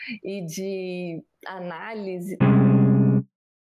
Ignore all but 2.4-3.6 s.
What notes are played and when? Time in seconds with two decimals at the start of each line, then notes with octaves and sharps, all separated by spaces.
2.41 C3 G3 G#3 C#4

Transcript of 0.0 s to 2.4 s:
e de análise.